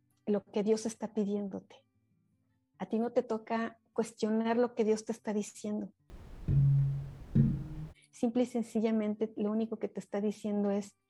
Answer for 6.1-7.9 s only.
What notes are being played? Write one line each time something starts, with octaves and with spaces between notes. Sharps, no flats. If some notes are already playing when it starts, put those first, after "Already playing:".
C#3
C#3
D#3